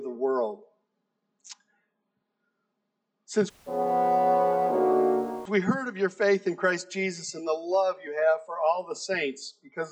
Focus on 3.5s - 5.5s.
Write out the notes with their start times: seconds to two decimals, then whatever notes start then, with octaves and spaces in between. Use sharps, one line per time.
3.68 C#3 F3 B3 G#4 C5 C#5
4.69 D3 A#3 D#4 F#4